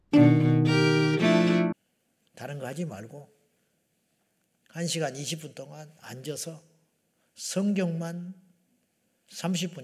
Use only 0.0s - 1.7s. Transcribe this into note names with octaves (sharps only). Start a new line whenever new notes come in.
B2 D#3 D4
G4 A#4
F3 A3 D4 E4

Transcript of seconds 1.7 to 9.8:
다른 거 하지 말고 한 시간 20분 동안 앉아서 성경만 30분